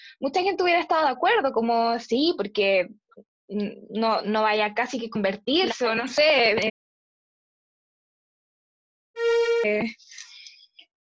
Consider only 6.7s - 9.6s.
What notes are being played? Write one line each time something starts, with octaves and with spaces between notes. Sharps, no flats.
A#4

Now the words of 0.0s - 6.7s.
mucha gente hubiera estado de acuerdo, como sí, porque no, no vaya casi que convertirse o no sé,